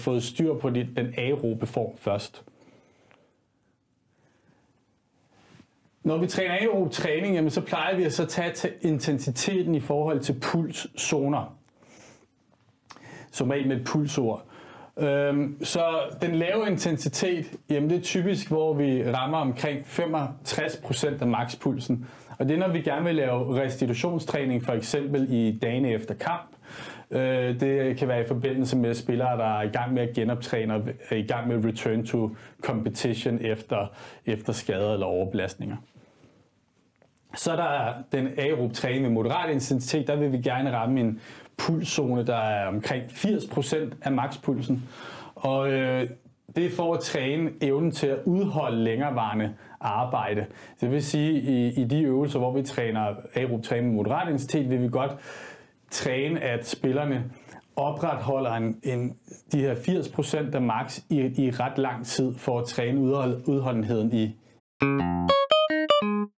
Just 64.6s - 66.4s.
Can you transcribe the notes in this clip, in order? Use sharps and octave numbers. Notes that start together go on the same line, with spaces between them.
C#3
F2
C#5
D#5
D#4
D5
G#3